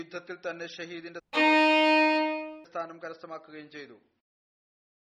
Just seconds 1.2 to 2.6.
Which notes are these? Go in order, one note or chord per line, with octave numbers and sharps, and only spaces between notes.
D#4